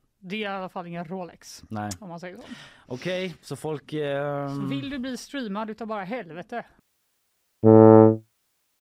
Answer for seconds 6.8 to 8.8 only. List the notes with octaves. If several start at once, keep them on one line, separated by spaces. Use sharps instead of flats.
A2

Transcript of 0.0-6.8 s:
Det är i alla fall ingen Rolex Nej. om man säger så. Okej, så folk... Eh, Så vill du bli streamad utav bara helvete